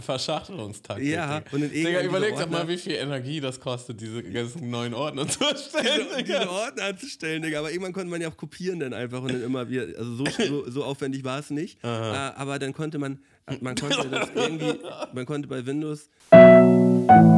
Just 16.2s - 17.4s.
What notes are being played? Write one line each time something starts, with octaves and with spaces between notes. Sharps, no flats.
B2 F#3 E5
A2 E3 F#5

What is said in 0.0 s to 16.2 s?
Verschachtelungstaktik. Ja, und in Digga, überleg doch mal, Ordner- wie viel Energie das kostet, diese ganzen neuen Ordner zu erstellen, diese Digga. Ordner anzustellen, Digga. Aber irgendwann konnte man ja auch kopieren dann einfach und dann immer wieder, also so, so, so aufwendig war es nicht. Äh, aber dann konnte man, man konnte das irgendwie, man konnte bei Windows